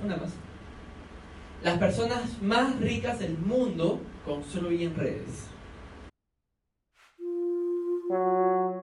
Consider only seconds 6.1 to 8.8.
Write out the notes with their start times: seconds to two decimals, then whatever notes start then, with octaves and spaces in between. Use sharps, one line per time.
7.20 F4
8.11 F#3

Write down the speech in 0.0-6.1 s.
Una más. Las personas más ricas del mundo construyen redes.